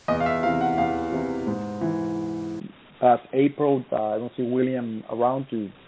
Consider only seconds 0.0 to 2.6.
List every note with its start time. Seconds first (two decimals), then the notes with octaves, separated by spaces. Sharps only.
0.08 E2 D#5
0.20 F5
0.26 E5
0.43 C3 E3 F5
0.61 F#5
0.78 E2 F5
1.12 C3 E3
1.47 G#2
1.81 E3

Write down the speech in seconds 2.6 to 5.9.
past April. Uh, I don't see William around to